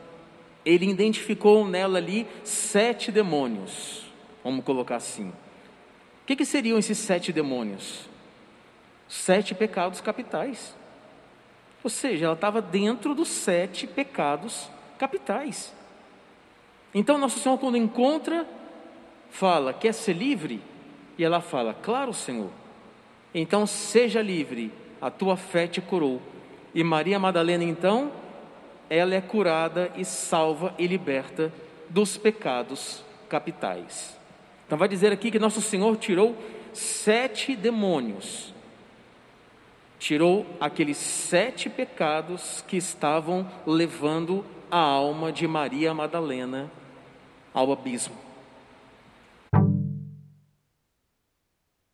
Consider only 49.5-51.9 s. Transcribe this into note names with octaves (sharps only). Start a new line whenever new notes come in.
G#2 D3 E3 G3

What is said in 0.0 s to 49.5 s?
ele identificou nela ali sete demônios. Vamos colocar assim. O que, que seriam esses sete demônios? sete pecados capitais. Ou seja, ela estava dentro dos sete pecados capitais. Então, Nosso Senhor, quando encontra, fala: Quer ser livre? E ela fala: Claro, Senhor. Então, seja livre, a tua fé te curou. E Maria Madalena, então, ela é curada e salva e liberta dos pecados capitais. Então, vai dizer aqui que Nosso Senhor tirou sete demônios tirou aqueles sete pecados que estavam levando a alma de Maria Madalena ao abismo.